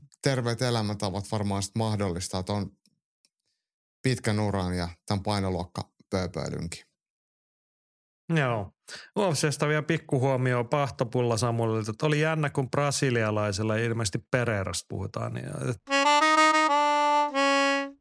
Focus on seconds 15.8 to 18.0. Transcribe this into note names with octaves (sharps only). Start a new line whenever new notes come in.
C#4
D4
D#4
D#4
D#4
D4
C#4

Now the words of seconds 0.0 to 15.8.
terveet elämäntavat varmaan sitten mahdollistaa tuon pitkän uran ja tämän painoluokka pööpöilynkin. Joo. UFCstä vielä pikkuhuomio Pahtopulla Samulilta, että oli jännä, kun brasilialaisella, ilmeisesti Pereirasta puhutaan, niin että